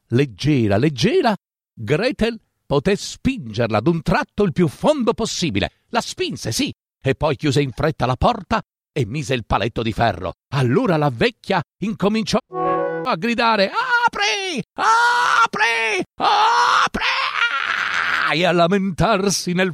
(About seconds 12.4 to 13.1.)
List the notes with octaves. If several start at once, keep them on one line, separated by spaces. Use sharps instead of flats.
E3 F#4
C#5
B4
E3